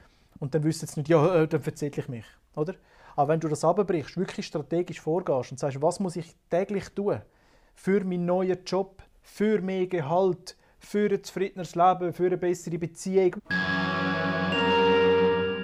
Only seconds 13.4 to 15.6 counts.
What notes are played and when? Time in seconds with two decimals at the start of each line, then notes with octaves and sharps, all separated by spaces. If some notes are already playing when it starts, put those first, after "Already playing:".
13.51 F#2 E3 C#4 G#6
14.52 G3 C4 A#4 F7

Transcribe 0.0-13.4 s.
Und dann wissen sie nicht, ja, äh, dann verzettle ich mich. Oder? Aber wenn du das abbrichst, wirklich strategisch vorgehst und sagst, was muss ich täglich tun für meinen neuen Job, für mehr Gehalt, für ein zufriedeneres Leben, für eine bessere Beziehung,